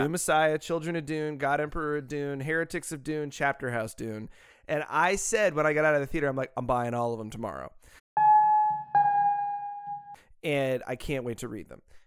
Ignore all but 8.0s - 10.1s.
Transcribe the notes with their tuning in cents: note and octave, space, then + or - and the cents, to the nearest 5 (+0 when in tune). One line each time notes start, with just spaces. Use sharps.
G#5 +40
G#5 -30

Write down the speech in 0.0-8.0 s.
Dune Messiah, Children of Dune, God Emperor of Dune, Heretics of Dune, Chapter House Dune. And I said when I got out of the theater, I'm like, I'm buying all of them tomorrow.